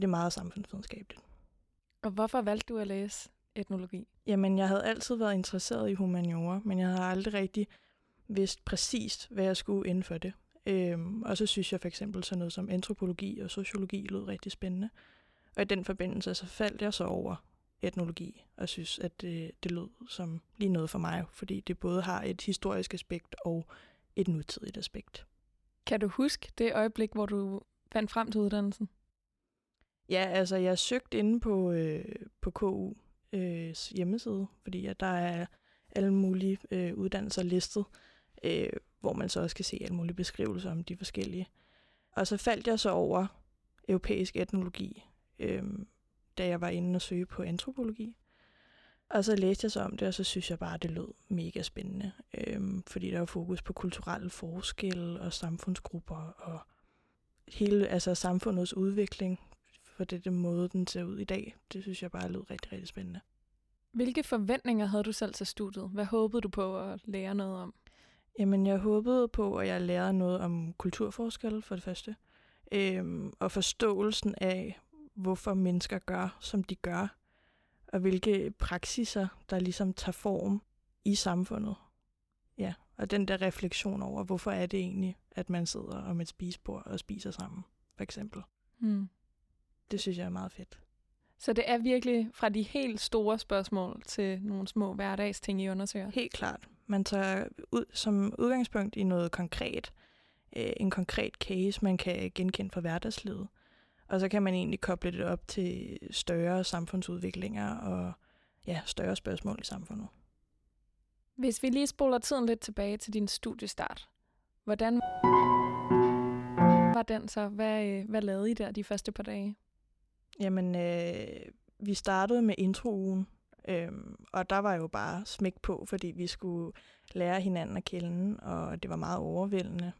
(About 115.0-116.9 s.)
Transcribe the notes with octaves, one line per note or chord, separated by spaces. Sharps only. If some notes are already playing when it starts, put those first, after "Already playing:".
Already playing: F#5
B2 B5
C6
B5
B2
A#2 F3